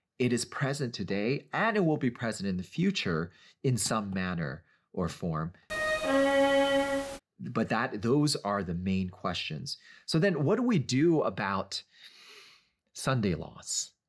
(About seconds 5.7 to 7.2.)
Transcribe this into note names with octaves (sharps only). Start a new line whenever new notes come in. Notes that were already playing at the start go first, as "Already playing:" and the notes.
Already playing: D#5
C#4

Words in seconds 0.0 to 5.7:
it is present today and it will be present in the future in some manner or form.